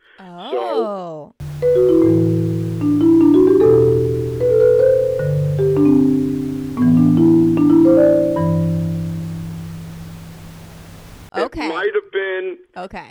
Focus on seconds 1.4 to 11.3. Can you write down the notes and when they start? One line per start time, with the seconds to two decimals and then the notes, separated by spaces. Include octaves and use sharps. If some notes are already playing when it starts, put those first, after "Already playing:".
Already playing: E2 D3
1.62 B4
1.75 F#4
1.89 E4
2.02 A2 E3
2.81 D4
3.01 E4
3.21 D4
3.34 F#4
3.47 G4
3.60 E2 B2 A4
4.40 B4
4.50 A4
4.60 B4
4.79 C5
5.19 G2 D3
5.59 G4
5.77 D4
5.85 C4
6.77 A2 E3 B3
6.97 D4
7.17 E4
7.57 D4
7.70 E4
7.85 C5
7.97 D5
8.36 G2 E3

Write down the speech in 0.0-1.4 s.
Oh.